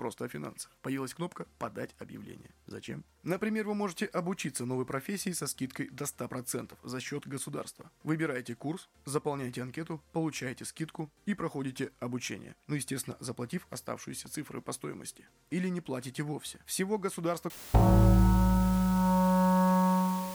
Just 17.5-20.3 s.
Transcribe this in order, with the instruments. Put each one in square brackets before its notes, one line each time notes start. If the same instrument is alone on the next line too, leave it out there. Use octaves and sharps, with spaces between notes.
[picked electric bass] A1 [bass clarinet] F#3